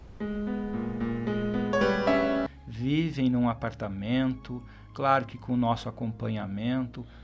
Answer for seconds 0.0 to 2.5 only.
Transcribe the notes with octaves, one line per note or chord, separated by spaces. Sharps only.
G#3
B3
A#2
A#2
G#3
B3
C#5
G3 B4
C#4 E5